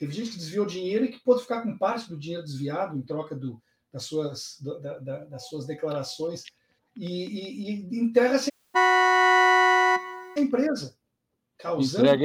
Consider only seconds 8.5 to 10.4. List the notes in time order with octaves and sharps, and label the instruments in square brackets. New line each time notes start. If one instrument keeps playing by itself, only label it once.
[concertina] F#4 B5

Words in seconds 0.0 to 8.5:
teve gente que desviou dinheiro e que pôde ficar com parte do dinheiro desviado em troca do, das, suas, da, da, das suas declarações, e, e, e enterra-se